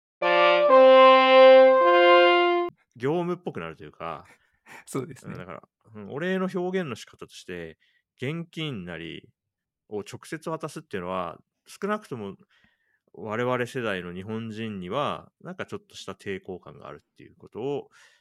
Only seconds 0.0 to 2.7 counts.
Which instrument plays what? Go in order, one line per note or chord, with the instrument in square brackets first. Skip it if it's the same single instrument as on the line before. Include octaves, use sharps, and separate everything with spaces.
[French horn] F3 [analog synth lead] D5
[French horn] C4 [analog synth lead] C5
[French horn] F4